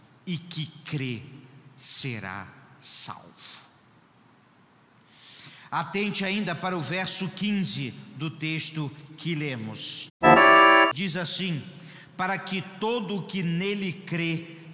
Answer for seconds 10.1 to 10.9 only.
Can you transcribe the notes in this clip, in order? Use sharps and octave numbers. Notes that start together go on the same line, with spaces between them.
D#2 D3 F3 E4 E5 A5
E4 G4 C#5 D5 F6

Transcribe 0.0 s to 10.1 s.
e que crê será salvo. Atente ainda para o verso 15 do texto que lemos.